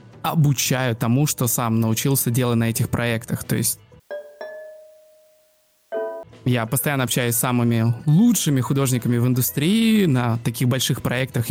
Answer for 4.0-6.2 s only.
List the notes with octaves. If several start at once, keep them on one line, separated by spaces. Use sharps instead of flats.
D5
D#5
C#4 F4 A4 C#5 E5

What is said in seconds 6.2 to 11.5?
я постоянно общаюсь с самыми лучшими художниками в индустрии на таких больших проектах.